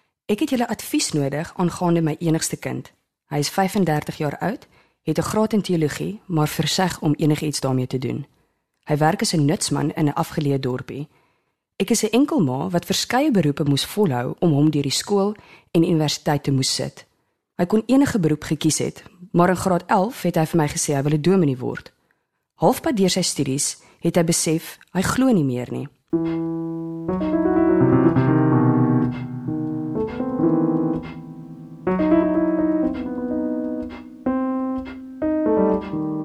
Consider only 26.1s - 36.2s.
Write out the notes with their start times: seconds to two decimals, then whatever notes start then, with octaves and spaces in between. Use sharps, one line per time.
26.13 E3
27.08 F#3
27.20 D#4
27.33 E4
27.45 F#4
27.56 E4
27.69 F#3
27.80 C3
27.92 C3
28.04 E3
28.16 C3
28.28 D#3
28.52 B2
29.48 D#3
29.95 A3
30.08 B3
30.20 C4
30.31 B3
30.39 D#3
30.43 E3
31.87 F#3
31.99 D#4
32.11 E4
32.23 E4
32.35 E4
32.59 D#4
32.83 C4
32.94 B3
33.06 B3
33.18 B3
33.31 D#4
34.26 C4
35.22 D#4
35.46 A3
35.57 G3
35.70 G3
35.93 D#3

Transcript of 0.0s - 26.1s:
ek het julle advies nodig aangaande my enigste kind. Hy is 35 jaar oud, het 'n graad in teologie, maar verseg om enigiets daarmee te doen. Hy werk as 'n nutsman in 'n afgeleë dorpie. Ek is 'n enkel ma wat verskeie beroepe moes volhou om hom deur die skool en universiteit te moes sit. Hy kon enige beroep gekies het, maar in graad 11 het hy vir my gesê hy wil 'n dominee word. Halfpad deur sy studies het hy besef hy glo nie meer nie.